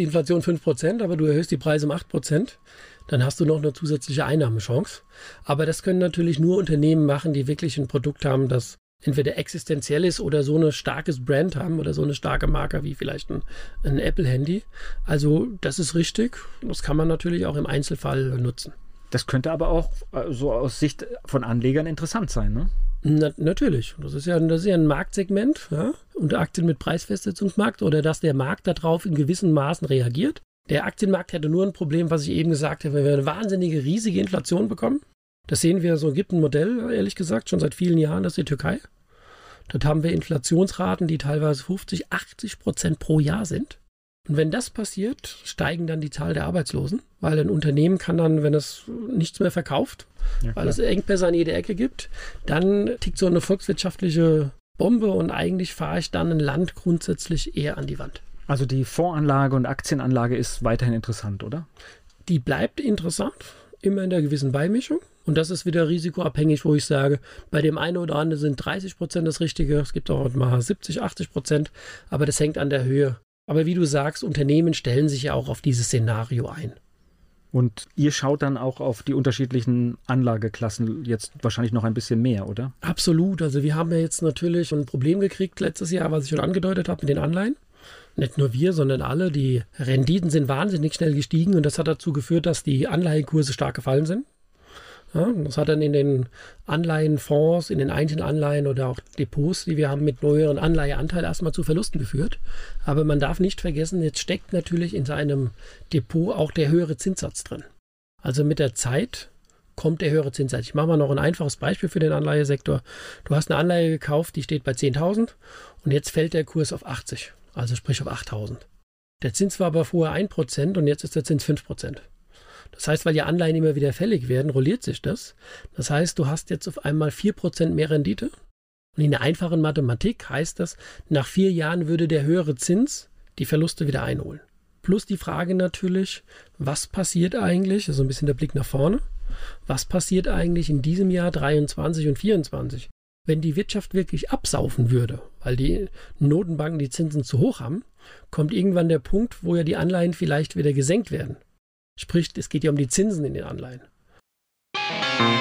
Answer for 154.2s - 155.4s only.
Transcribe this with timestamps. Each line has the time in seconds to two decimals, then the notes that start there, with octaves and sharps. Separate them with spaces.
154.75 G4 G#5
154.90 E3 G#3
155.02 C3 C#4
155.20 A#2 C5